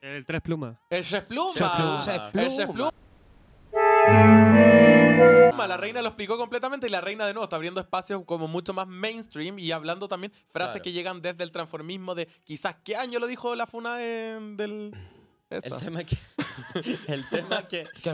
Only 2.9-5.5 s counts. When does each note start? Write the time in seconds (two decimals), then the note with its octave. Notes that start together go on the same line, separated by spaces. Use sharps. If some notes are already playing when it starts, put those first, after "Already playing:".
3.73 G#4 A4 E5
4.06 G#2 A3
4.50 E3 A#3 D5 B5
4.85 D4
5.18 B4 F5 F#5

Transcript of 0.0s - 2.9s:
El tres plumas. El Chef Pluma. Chef Pluma. Chef El Chef Pluma.